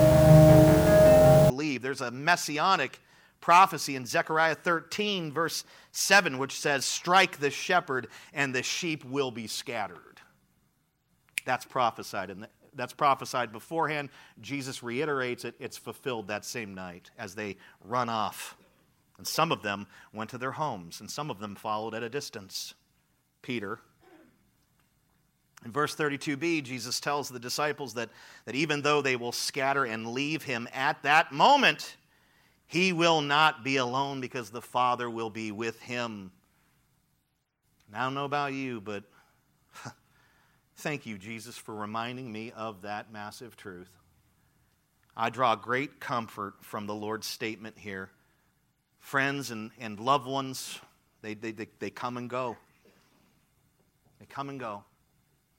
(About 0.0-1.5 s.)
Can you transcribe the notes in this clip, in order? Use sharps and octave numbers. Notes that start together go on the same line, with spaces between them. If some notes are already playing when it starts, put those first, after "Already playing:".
Already playing: C2 C3 D#3 G#3
D#2
D#3
F1
F1
G#3
C4
C#3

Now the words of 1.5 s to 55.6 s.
leave? There's a messianic prophecy in Zechariah 13, verse 7, which says, Strike the shepherd, and the sheep will be scattered. That's prophesied the, that's prophesied beforehand. Jesus reiterates it. It's fulfilled that same night as they run off. And some of them went to their homes, and some of them followed at a distance. Peter. In verse 32b, Jesus tells the disciples that, that even though they will scatter and leave him at that moment, he will not be alone because the Father will be with him. I don't know about you, but Thank you, Jesus, for reminding me of that massive truth. I draw great comfort from the Lord's statement here. Friends and, and loved ones, they, they, they, they come and go. They come and go.